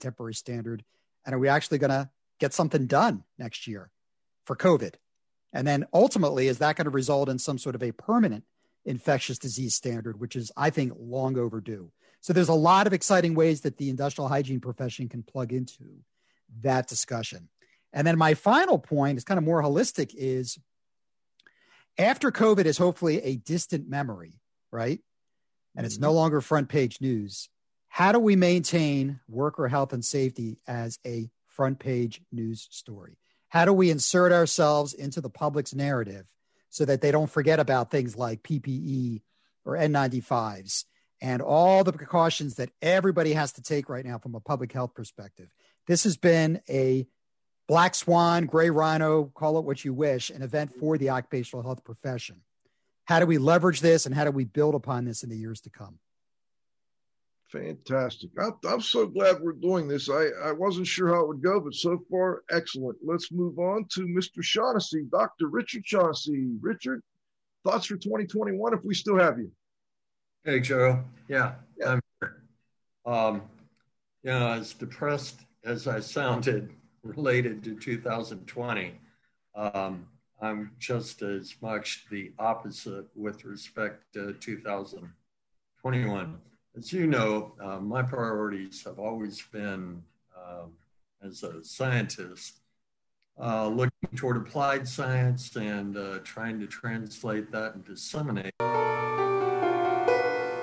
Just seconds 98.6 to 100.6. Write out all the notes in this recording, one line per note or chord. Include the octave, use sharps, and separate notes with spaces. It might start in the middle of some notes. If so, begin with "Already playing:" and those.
Already playing: B2 A#4 D5
A4
A4
G4
F#4
F4
F#4
B4